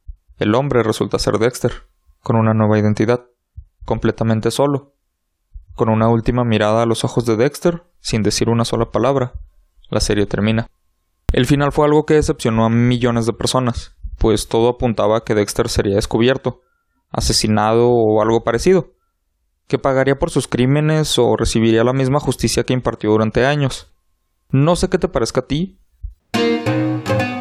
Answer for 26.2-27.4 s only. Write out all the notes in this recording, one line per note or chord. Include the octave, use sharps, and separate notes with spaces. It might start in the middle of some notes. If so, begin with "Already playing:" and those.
A#3 D#4 F4
B2 C4 D#4
G2 A#2 C5
B3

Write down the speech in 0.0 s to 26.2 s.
El hombre resulta ser Dexter, con una nueva identidad, completamente solo. Con una última mirada a los ojos de Dexter, sin decir una sola palabra, la serie termina. El final fue algo que decepcionó a millones de personas, pues todo apuntaba a que Dexter sería descubierto, asesinado o algo parecido, que pagaría por sus crímenes o recibiría la misma justicia que impartió durante años. No sé qué te parezca a ti,